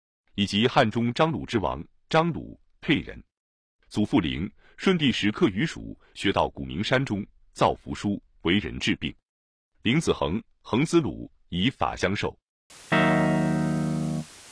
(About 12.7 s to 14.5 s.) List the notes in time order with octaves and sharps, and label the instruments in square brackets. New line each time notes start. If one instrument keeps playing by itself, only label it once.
[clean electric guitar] D#2 F#3 D#4 A#4 E5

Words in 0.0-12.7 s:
以及汉中张鲁之王张鲁沛人，祖父陵，顺帝时刻于蜀，学到古名山中，造福书，为人治病。林子恒，恒子鲁，以法相授，